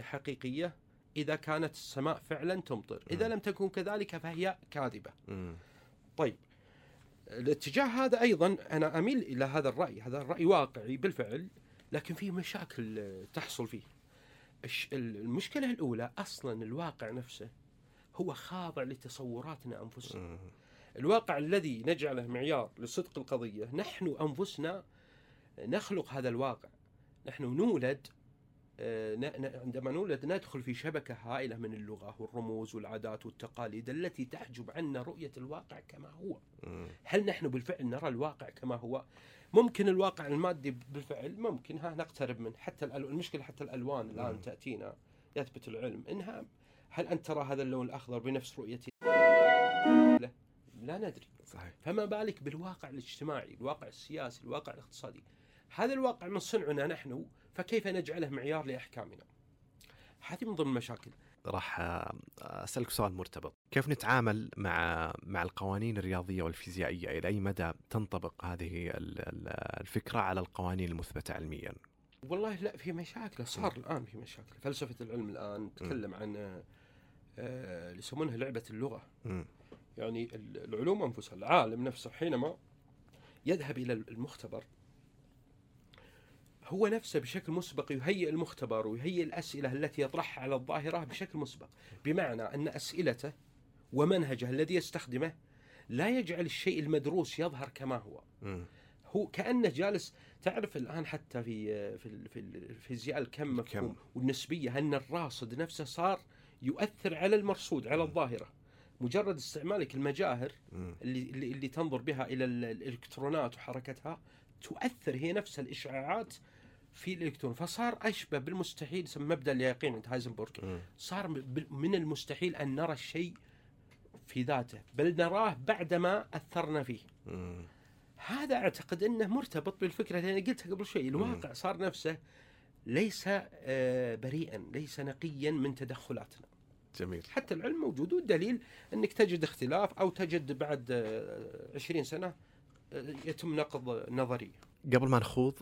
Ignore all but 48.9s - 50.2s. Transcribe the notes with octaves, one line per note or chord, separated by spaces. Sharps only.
B4 E5
F#5
B3 D#4